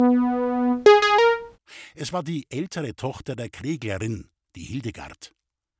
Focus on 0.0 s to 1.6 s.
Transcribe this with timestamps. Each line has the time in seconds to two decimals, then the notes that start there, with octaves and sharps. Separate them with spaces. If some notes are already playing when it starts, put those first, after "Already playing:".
Already playing: B3
0.86 G#4
1.02 G#4
1.18 A#4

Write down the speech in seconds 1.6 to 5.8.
Es war die ältere Tochter der Kreglerin, die Hildegard.